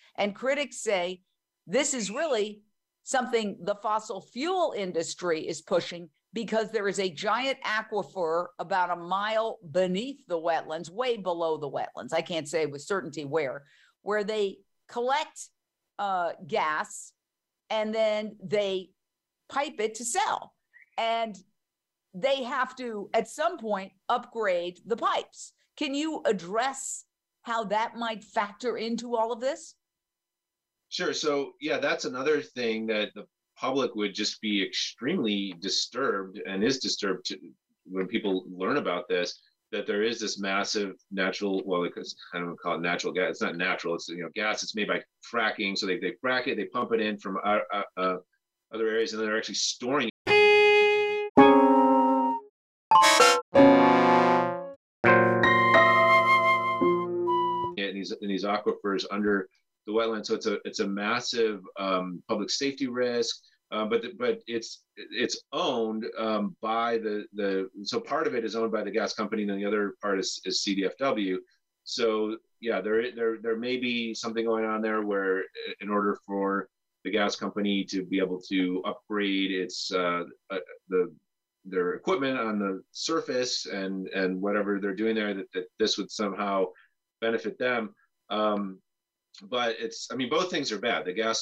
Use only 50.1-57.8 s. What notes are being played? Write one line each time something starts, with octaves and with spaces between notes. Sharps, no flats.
G#4
C4 C#4 G#4 G#5 A#5 C#6
A5 C6
D#4 E4 C#5
C4 C#4 F4 B4
B2 F3 C#4 C#5
A#2 F#3 C5
C6 A#6
E5 D#6 A#6
F3
B5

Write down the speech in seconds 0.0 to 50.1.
And critics say this is really something the fossil fuel industry is pushing because there is a giant aquifer about a mile beneath the wetlands, way below the wetlands. I can't say with certainty where, where they collect uh, gas and then they pipe it to sell. And they have to, at some point, upgrade the pipes. Can you address how that might factor into all of this? Sure. So, yeah, that's another thing that the public would just be extremely disturbed and is disturbed to, when people learn about this that there is this massive natural well because i don't call it natural gas it's not natural it's you know gas it's made by fracking so they, they frack it they pump it in from uh, uh, uh, other areas and they're actually storing